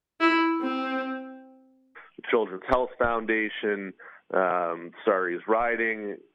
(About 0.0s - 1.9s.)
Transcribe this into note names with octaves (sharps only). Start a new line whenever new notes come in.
E4
C4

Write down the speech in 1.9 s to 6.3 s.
the Children's Health Foundation, um, Sorry's Riding,